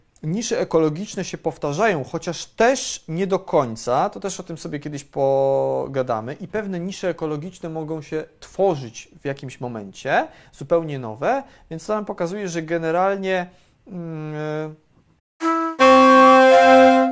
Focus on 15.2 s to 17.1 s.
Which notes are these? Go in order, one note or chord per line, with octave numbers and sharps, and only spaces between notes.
E4
C4 C#6
F5